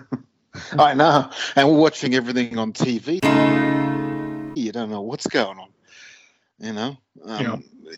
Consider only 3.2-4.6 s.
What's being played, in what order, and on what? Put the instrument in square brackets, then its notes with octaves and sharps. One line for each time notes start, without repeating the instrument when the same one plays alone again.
[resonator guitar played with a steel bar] C#3 A3 D#4 F4